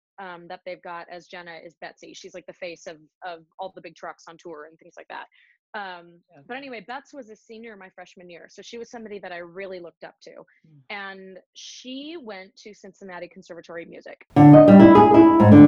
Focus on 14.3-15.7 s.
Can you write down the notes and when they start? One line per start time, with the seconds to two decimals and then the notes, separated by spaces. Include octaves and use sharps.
14.36 D3
14.53 D#5
14.68 G3
14.79 E4
14.95 G#4
15.14 E4
15.40 G#2
15.52 D3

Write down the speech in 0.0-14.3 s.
um, that they've got as Jenna is Betsy. She's like the face of of all the big trucks on tour and things like that. Um, yeah. But anyway, Bets was a senior my freshman year. So she was somebody that I really looked up to. Mm. And she went to Cincinnati Conservatory of Music.